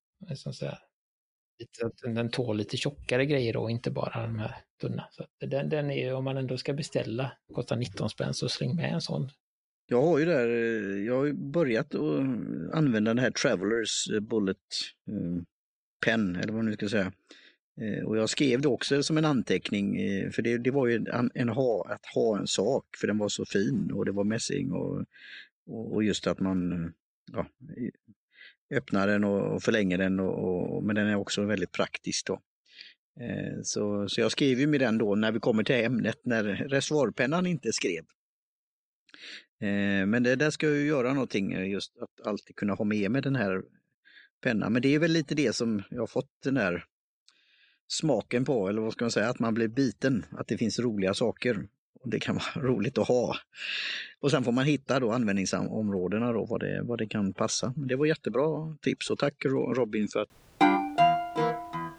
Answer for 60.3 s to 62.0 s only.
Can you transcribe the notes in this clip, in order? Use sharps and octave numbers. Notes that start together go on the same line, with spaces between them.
G3 D4 F4 G5
E2 F5
E3 A#3 E4
E2